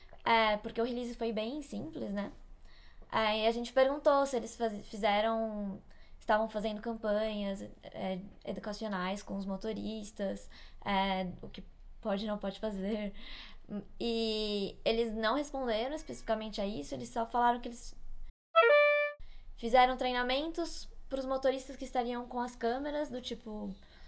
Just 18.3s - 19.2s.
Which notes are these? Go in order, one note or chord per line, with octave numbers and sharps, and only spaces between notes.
E5
A#4
D5